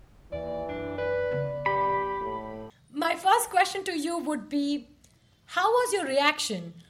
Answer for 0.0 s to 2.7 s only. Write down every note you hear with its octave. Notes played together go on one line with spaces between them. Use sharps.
D#2 E3 D5
F#2 D4
B4 D5
C#3 B3
A#1 G4 B5
A2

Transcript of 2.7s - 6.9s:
My first question to you would be How was your reaction